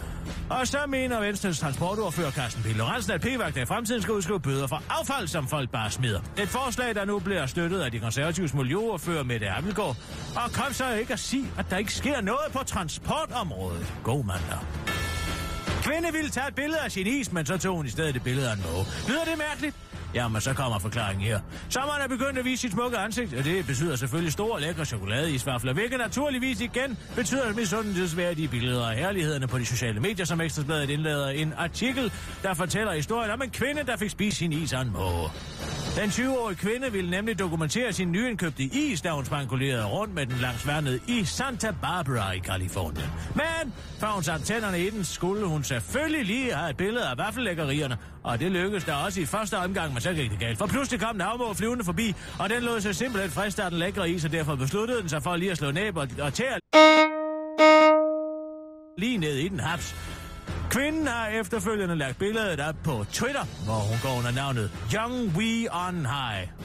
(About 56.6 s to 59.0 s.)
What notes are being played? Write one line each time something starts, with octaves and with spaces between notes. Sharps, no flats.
D#4
D#4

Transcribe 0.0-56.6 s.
Og så mener Venstres transportordfører Carsten P. Lorentzen, at p i fremtiden skal udskrive bøder for affald, som folk bare smider. Et forslag, der nu bliver støttet af de konservatives miljøordfører Mette Appelgaard. Og kom så ikke at sige, at der ikke sker noget på transportområdet. God mandag. Kvinde ville tage et billede af sin is, men så tog hun i stedet et billede af en måge. Lyder det mærkeligt? Jamen, så kommer forklaringen her. Sommeren er begyndt at vise sit smukke ansigt, og det betyder selvfølgelig store, lækre chokoladeisvafler, hvilket naturligvis igen betyder misundelsesværdige billeder af herlighederne på de sociale medier, som Ekstrabladet indlader en artikel, der fortæller historien om en kvinde, der fik spist sin is af en måge. Den 20-årige kvinde ville nemlig dokumentere sin nyindkøbte is, da hun spankulerede rundt med den langs vandet i Santa Barbara i Kalifornien. Men før hun satte tænderne i den, skulle hun selvfølgelig lige have et billede af vaffellækkerierne, og det lykkedes der også i første omgang, men så gik det galt. For pludselig kom en havmål flyvende forbi, og den lod sig simpelthen friste af den lækre is, og derfor besluttede den sig for lige at slå næb og, og tære